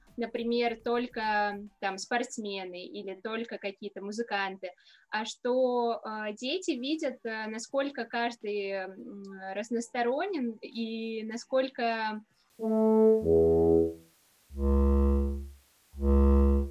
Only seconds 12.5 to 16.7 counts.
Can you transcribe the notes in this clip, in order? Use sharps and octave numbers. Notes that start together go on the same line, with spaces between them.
A3
E2
C#2
C#2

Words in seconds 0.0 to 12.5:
например, только там спортсмены или только какие-то музыканты, а что э, дети видят, э, насколько каждый разносторонен и насколько